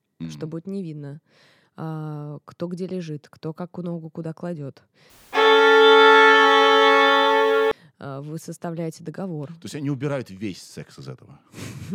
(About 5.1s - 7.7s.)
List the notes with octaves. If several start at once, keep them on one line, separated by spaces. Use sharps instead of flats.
C#4 A4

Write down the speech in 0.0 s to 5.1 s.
Мгм. что будет не видно, а, кто где лежит, кто как ногу куда кладет.